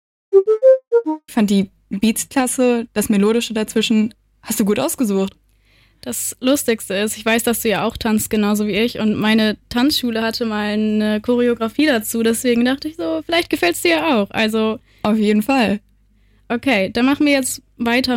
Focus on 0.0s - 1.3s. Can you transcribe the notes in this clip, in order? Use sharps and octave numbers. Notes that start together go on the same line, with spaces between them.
G4
A4
C5
A#4
D#4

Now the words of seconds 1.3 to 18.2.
ich fand die Beats klasse, das Melodische dazwischen hast du gut ausgesucht. Das Lustigste ist, ich weiß, dass du ja auch tanzt, genauso wie ich. Und meine Tanzschule hatte mal eine Choreografie dazu. Deswegen dachte ich so, vielleicht gefällt es dir ja auch. Also. Auf jeden Fall. Okay, dann machen wir jetzt weiter